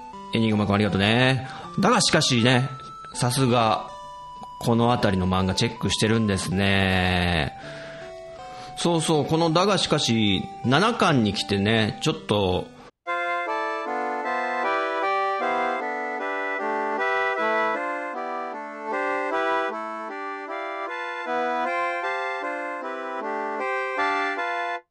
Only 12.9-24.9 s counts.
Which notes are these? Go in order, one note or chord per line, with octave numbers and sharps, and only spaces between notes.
F4 C5 F5
E4 A4 D5 A5
B3 D4 F4 A4
B3 F4 C5 E5 A5
E4 G4 B4 D5 G5
G4 D5 G5
B3 E4 G4 C5 F5
B3 D4 A4 E5
D4 G4 B4 E5
A3 D4 G4
G4 B4 E5
A3 E4 B4 E5
D4 F4 C5
B3 E4 G4 D5
A3 D4 A4
D4 G4 C5
E4 G4 B4
A3 E4 A4
D4 G4 D5
E4 G4 D5 F5
F4 B4 F5 A5
B3 E4 B4
F4 C5 G5
G4 C5 F5 A5
D4 F4 C5
C4 E4 G4 B4
A3 D4 G4
G4 C5 G5
D4 G4 D5 F5 A5
F4 B4 F5 A5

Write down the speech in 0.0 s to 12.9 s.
エニグマくんありがとうね。だがしかしね、さすが、このあたりの漫画チェックしてるんですね。そうそう、このだがしかし、7巻に来てね、ちょっと、